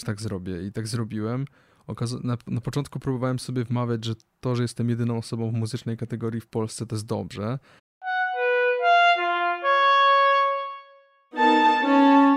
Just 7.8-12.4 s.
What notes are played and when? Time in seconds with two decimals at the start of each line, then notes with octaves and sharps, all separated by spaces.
8.04 F#5
8.36 B4
8.82 F5
9.18 F4
9.65 C#5
11.36 B3 D#4 A#4 A5
11.83 C#4 A5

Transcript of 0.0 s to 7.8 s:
tak zrobię i tak zrobiłem. Na, na początku próbowałem sobie wmawiać, że to, że jestem jedyną osobą w muzycznej kategorii w Polsce, to jest dobrze,